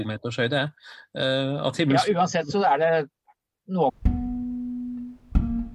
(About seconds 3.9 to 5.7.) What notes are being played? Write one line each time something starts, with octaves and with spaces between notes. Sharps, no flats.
B3
A#3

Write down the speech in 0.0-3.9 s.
meters høyde. Uh, himmels... Ja, uansett så er det noe